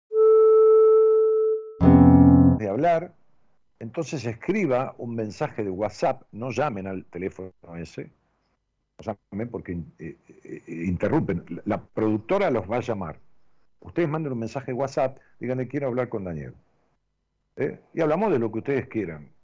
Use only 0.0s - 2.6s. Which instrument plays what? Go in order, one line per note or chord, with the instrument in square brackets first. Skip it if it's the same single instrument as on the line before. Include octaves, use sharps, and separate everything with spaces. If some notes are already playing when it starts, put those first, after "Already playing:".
[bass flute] A4
[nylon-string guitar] F2 C3 B3 [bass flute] C#4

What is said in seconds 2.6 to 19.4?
de hablar, entonces escriba un mensaje de WhatsApp, no llamen al teléfono ese, no llamen porque eh, eh, interrumpen, la productora los va a llamar. Ustedes manden un mensaje de WhatsApp, díganle quiero hablar con Daniel. ¿Eh? Y hablamos de lo que ustedes quieran